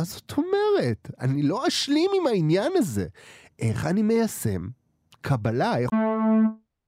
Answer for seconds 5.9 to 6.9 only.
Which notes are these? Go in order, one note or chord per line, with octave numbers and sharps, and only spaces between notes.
A3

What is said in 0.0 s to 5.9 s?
זאת אומרת? אני לא אשלים עם העניין הזה. איך אני מיישם קבלה? איך